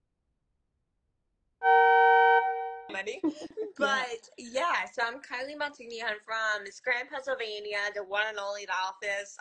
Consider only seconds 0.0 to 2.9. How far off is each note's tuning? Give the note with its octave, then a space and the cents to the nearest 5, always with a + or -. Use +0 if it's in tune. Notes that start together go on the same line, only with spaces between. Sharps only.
A#4 +0 G5 -40